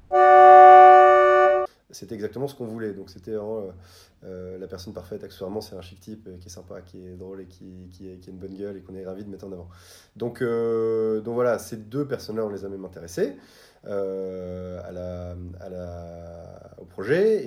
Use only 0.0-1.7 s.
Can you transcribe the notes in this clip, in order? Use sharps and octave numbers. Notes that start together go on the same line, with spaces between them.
F#4 D5 F#5